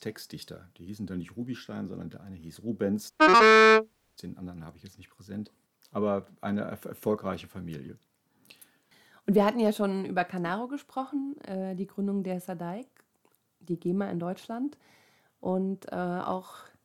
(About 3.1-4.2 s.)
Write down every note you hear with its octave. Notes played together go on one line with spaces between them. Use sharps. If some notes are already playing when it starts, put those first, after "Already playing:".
D#4
F#3
A#3
A3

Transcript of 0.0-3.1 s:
Textdichter. Die hießen dann nicht Rubinstein, sondern der eine hieß Rubens,